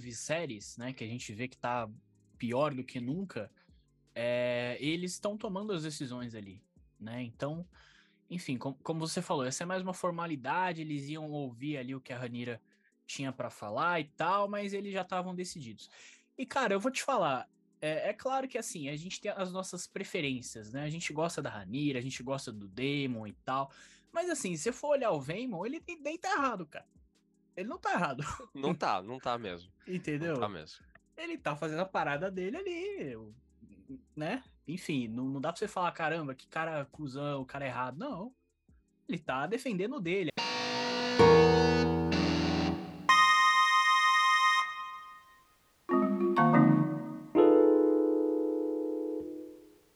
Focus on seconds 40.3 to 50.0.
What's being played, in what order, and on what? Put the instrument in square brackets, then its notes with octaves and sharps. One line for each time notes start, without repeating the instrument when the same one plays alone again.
[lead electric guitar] B3 A#5
[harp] E2 C#6 [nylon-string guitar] A#4
[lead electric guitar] F#3 D4
[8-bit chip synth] C6 D#6 A#6
[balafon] G#3 C4 F4
G3
F4
D#3 A#3 F5 A5 A#5 C#6
D3 F3 G#3 A#3 C4 D#4
[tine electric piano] D#4 F4 G#4 A4 B4